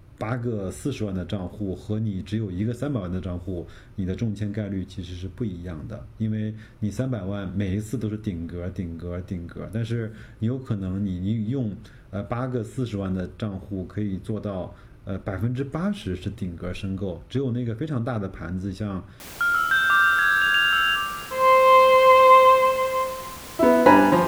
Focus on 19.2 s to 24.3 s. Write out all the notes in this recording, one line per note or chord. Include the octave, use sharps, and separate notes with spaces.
F6
E6
G6
D6
G#6
F7
F7
E6
C5 C6
B3 E4
G2 D4 B4 G#5 A#5 B5
F3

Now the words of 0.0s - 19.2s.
八个四十万的账户和你只有一个三百万的账户，你的中签概率其实是不一样的，因为你三百万每一次都是顶格、顶格、顶格，但是你有可能你你用呃八个四十万的账户可以做到。呃，百分之八十是顶格申购，只有那个非常大的盘子，像